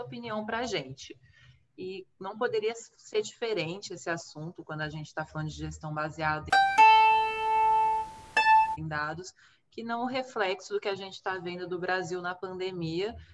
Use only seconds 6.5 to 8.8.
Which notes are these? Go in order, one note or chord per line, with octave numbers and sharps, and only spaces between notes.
G5
A4
A5